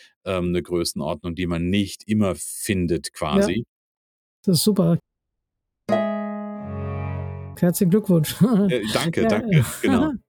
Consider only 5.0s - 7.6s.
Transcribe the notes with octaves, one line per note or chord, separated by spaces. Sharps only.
G#3 E5
F#2 C#3